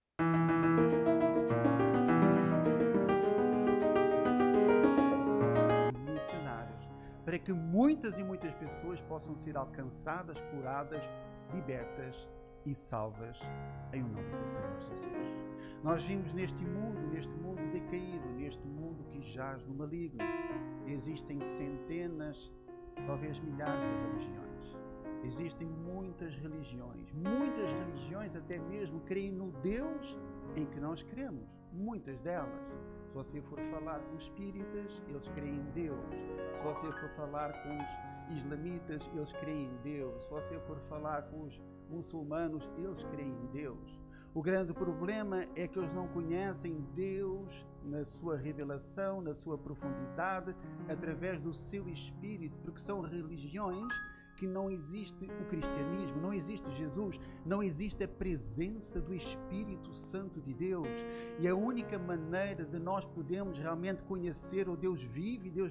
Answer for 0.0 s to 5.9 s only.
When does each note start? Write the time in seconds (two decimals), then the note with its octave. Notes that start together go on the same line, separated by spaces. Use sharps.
0.19 E3
0.34 E3
0.49 E3
0.63 E3
0.78 A#3
0.92 A#3
1.06 E4
1.21 E4
1.36 A#3
1.50 A#2
1.65 C#4
1.79 G4
1.94 B3
2.08 E3
2.22 G3
2.37 E3
2.51 D#4
2.66 A#3
2.80 A#3
2.94 G3
3.09 G4
3.23 G#3
3.38 B3
3.53 G#3
3.67 G4
3.82 D#4
3.96 G4
4.11 D#4
4.25 B3
4.40 G4
4.54 G#3
4.68 A#4
4.83 C#4
4.97 C#4
5.12 C#4
5.27 G#3
5.41 A#2
5.55 D#4
5.69 G#4